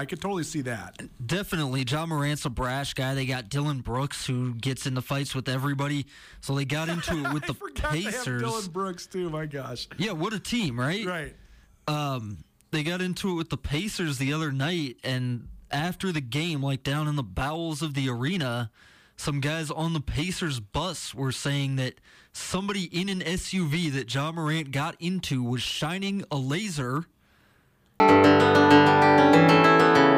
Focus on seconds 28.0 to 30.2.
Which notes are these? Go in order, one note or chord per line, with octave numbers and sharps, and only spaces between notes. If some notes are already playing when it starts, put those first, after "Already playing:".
Already playing: G3 A3 D4 A4
G2
D3
B3
D4
D3
G3
G4
C#4
E3
A3
E4
B3
C#3